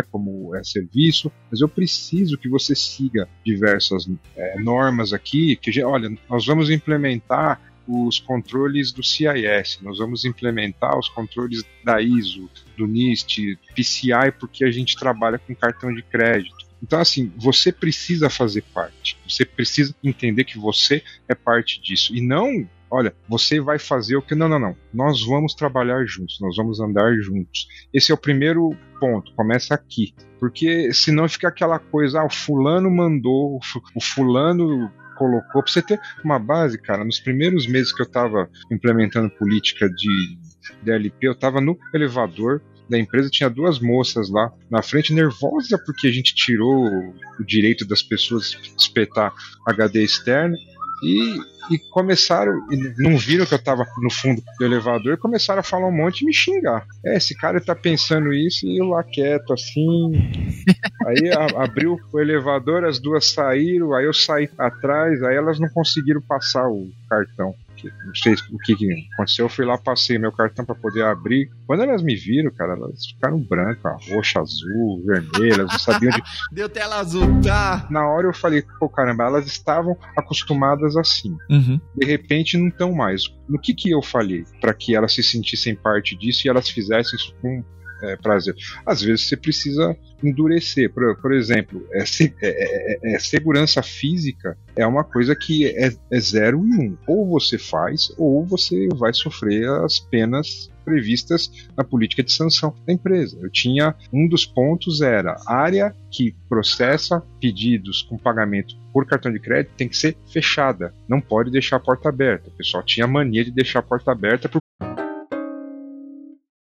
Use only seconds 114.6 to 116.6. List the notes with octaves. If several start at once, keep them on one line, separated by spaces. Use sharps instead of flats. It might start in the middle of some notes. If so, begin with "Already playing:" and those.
F#2 A#2 D#4
D4 D#4 G4 E5 G5
C#4 D#4 C5